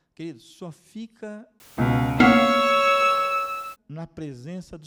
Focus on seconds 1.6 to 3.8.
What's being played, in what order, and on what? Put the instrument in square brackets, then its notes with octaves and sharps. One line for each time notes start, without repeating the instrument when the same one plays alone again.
[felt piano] C#2 [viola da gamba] B2
[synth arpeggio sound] A#3 B3 [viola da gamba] C#5 [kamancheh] E6 [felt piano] F6 B6 C7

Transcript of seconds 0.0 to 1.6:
Querido, só fica